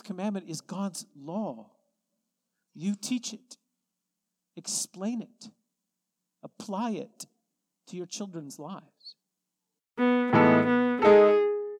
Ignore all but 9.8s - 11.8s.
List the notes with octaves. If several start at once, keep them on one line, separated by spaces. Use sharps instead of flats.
B3
A2 E3 G#3 B3 D#4 A4
B3
G#3 D#4 G#4 A4